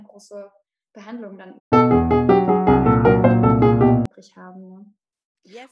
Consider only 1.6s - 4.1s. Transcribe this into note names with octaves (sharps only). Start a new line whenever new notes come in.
B2 A4
E2 G#4
B2 G#4
F#3 G4
F#3 G#4
C2 G#4
A#2 A4
F#3 A#4
A#2 C5
C2 A4
A#2 G#4
B2 G4